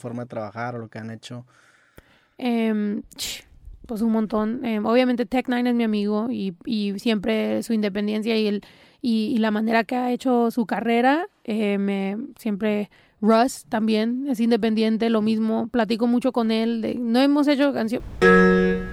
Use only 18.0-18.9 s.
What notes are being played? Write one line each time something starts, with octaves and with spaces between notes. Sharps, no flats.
F#3 A#4 G#6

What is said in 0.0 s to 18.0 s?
forma de trabajar o lo que han hecho? Em, pues un montón. Em, obviamente Tech Nine es mi amigo y, y siempre su independencia y, el, y, la manera que ha hecho su carrera, eh, me, siempre... Russ también es independiente, lo mismo, platico mucho con él, de, no hemos hecho canción,